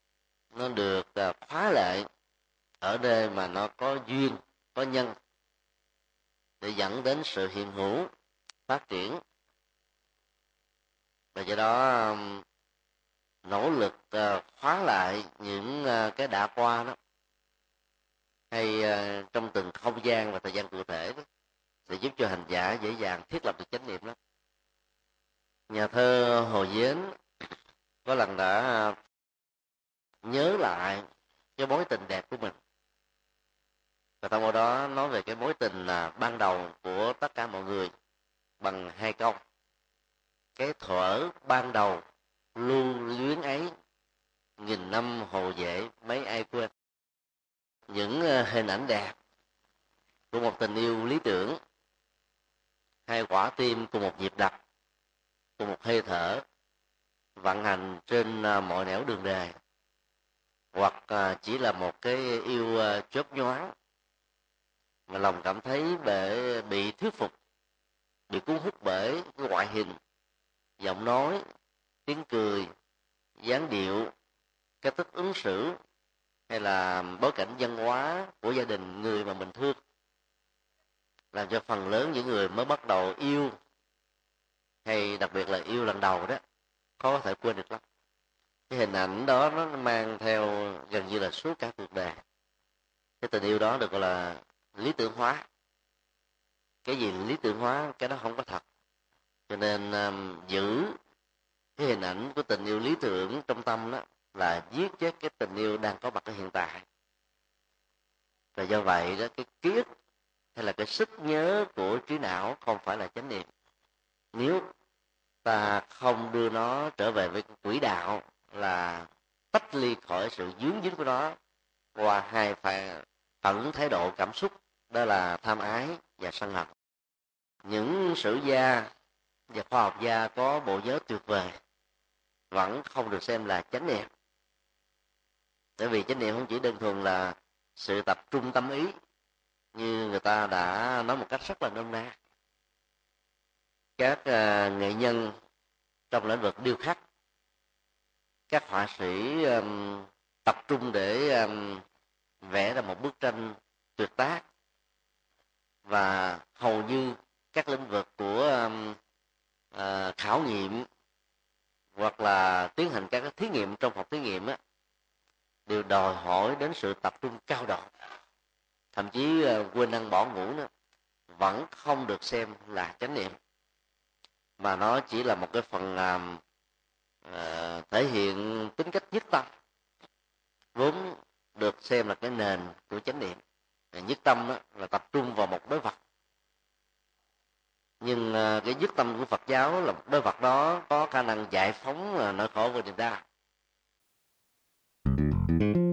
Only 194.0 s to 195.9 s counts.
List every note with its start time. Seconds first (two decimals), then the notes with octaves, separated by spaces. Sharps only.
195.06 C2
195.18 D2
195.31 F1
195.49 E2
195.60 G#2
195.75 F3